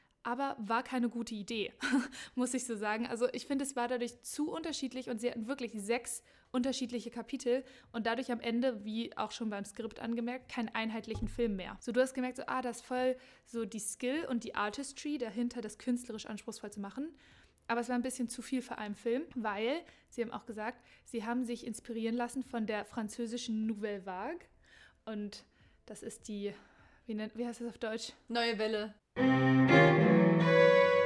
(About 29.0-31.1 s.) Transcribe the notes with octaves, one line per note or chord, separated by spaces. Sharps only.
C3 C4
D#3 C#4 F4 G4
E3 F#3 A3
B4 C#5